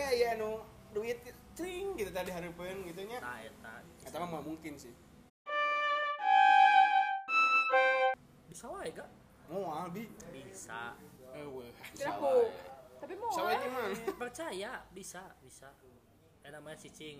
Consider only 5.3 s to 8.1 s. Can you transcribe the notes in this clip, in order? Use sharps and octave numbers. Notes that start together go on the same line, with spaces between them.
D5
G5 G#5
E6
C5 G5